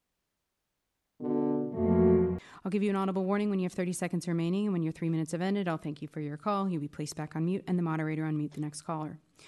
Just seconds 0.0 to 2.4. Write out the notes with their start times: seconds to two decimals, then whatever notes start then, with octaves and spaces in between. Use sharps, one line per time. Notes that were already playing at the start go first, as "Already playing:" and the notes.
1.21 B2 D3
1.73 F2 B2 F#3 A3 A#3